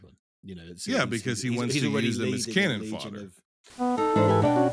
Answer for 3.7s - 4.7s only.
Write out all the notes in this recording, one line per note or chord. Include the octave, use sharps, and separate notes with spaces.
B3
D#4 A4
G#2 E3 D4 D#4 C5
G4 B4 G#5
B2 D4 D5 G5
C#4 F#4